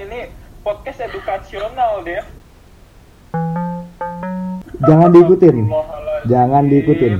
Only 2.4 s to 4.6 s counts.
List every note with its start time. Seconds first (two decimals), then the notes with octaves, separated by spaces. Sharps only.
3.34 E3
3.56 F3
4.01 F3
4.23 F#3